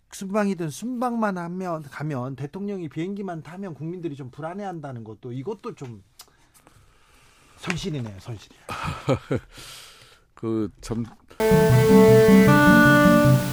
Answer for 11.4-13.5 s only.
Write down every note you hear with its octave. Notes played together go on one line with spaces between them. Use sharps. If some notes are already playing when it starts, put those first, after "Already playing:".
Already playing: A3
D#3 F#3
B2 A3
G3 C4
B2
G3 C4
C#3 D4
F#3 A#3
C#3
F#3 A#3
C3